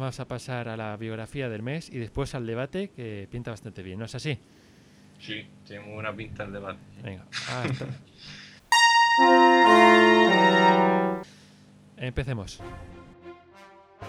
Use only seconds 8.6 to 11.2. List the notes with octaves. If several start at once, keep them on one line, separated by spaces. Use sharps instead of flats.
A#5
C4 F4
A2 A3 F4
E3 F#3 G3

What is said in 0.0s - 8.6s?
vamos a pasar a la biografía del mes y después al debate que pinta bastante bien, ¿no es así? Sí, tiene muy buena pinta el debate. sí. Venga, hasta-